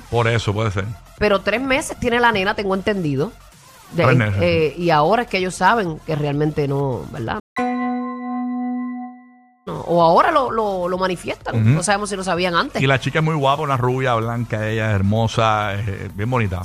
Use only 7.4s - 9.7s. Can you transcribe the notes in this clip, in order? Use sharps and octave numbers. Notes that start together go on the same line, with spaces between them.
B3 F#5 C6 B6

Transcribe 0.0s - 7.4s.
Por eso puede ser. Pero tres meses tiene la nena, tengo entendido. De- Tres meses. eh, y ahora es que ellos saben que realmente no, ¿verdad?